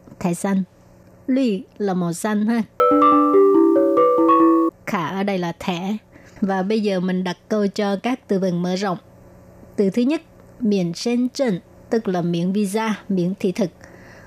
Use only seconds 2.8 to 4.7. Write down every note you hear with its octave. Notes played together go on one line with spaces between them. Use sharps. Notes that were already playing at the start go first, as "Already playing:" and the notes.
Already playing: B4 D5 E6
D4
D6
D4
G4
E4
C#5
B4 D6
E4
C#6
E4